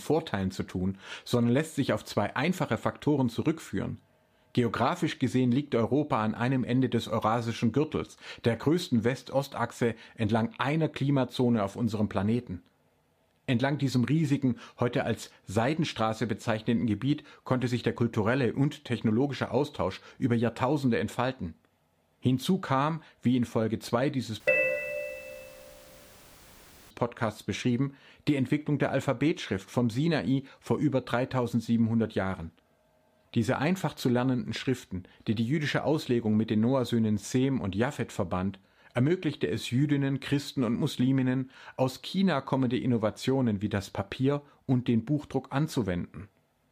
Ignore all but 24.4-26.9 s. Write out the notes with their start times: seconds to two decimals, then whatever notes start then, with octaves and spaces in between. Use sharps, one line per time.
24.47 C5 D5 B6 E7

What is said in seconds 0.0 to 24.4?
Vorteilen zu tun, sondern lässt sich auf zwei einfache Faktoren zurückführen. Geografisch gesehen liegt Europa an einem Ende des Eurasischen Gürtels, der größten West-Ost-Achse entlang einer Klimazone auf unserem Planeten. Entlang diesem riesigen, heute als Seidenstraße bezeichneten Gebiet konnte sich der kulturelle und technologische Austausch über Jahrtausende entfalten. Hinzu kam, wie in Folge 2 dieses